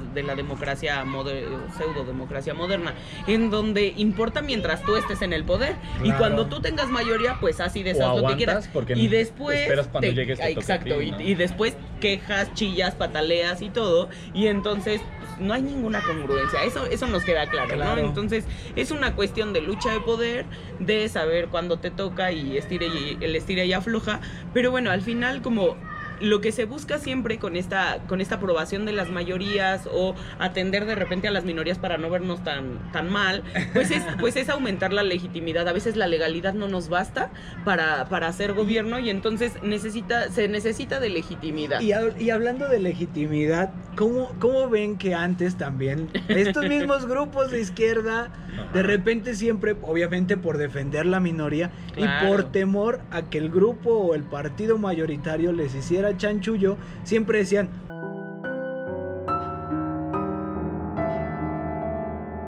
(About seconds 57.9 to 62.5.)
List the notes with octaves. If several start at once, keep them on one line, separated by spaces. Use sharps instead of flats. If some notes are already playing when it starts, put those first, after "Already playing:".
Already playing: E3 F#6
G3
C4 F#6
F#2
D#2 E6
D#3
G3 D#6
E1
D#2 E5
D#3
A3 E5